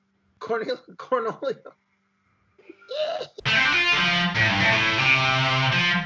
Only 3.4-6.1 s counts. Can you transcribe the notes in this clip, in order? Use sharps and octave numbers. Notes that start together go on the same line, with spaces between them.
A3
C4
D4
F4
D3
F3
A2
G2
A2
A2
C3
F3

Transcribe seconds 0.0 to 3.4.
Cornelio. Yeah,